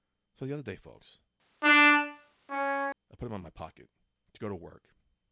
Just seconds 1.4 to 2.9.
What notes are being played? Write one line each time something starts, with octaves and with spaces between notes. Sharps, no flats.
D4
C#4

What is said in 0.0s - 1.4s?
So the other day, folks,